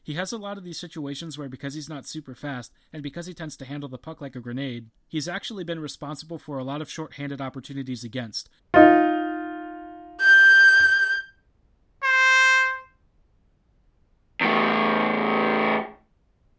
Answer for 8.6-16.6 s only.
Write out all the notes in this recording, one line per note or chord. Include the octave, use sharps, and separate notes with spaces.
D#4 F4
G6
C5
E2 A2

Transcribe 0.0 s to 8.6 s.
He has a lot of these situations where, because he's not super fast, and because he tends to handle the puck like a grenade, he's actually been responsible for a lot of short-handed opportunities against.